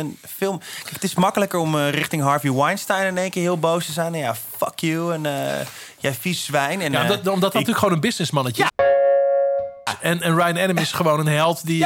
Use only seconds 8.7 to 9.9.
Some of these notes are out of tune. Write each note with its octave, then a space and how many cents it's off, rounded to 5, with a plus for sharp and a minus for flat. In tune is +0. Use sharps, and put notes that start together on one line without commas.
C#5 +0 F5 +0